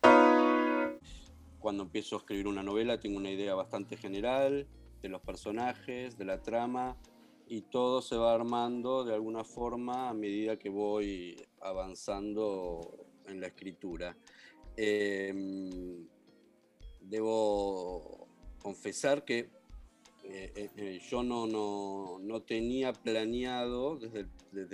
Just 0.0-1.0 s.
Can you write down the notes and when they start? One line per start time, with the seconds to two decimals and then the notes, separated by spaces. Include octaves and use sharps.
0.04 B3 D#4 F4 B4 C#5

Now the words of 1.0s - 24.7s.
Cuando empiezo a escribir una novela tengo una idea bastante general de los personajes, de la trama, y todo se va armando de alguna forma a medida que voy avanzando en la escritura. Em, debo confesar que eh, eh, yo no, no, tenía planeado, desde,